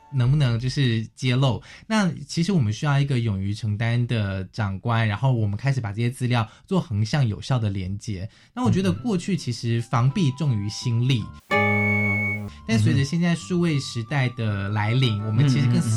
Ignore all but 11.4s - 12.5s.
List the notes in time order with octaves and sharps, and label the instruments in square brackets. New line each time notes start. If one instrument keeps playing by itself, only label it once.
[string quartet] G#2 [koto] G#4 D5 [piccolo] C#7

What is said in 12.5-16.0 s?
但随着现在数位时代的来临，我们其实更